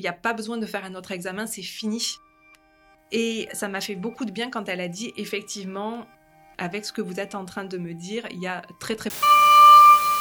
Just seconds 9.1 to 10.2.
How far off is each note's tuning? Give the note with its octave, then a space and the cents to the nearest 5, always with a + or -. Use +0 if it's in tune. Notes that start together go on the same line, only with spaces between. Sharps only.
D5 +20